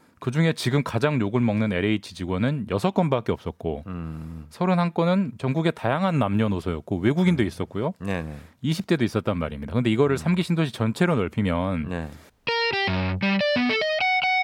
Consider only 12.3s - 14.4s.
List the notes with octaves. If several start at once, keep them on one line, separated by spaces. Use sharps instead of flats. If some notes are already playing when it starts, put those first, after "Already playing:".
A#4
G4
F#2
G3
D5
B3
A4
D#5
F#5
F#5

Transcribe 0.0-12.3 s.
그 중에 지금 가장 욕을 먹는 LH 직원은 6건밖에 없었고 음. 31건은 전국의 다양한 남녀노소였고 외국인도 있었고요. 네네. 20대도 있었단 말입니다. 근데 이거를 삼기 신도시 전체로 넓히면 네.